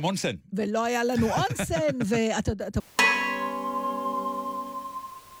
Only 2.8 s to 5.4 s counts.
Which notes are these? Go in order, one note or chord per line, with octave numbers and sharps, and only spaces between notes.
G3 B3 C#4 C#5 B5 C6 B6 D#7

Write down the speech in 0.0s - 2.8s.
אונסן. ולא היה לנו אונסן, ואתה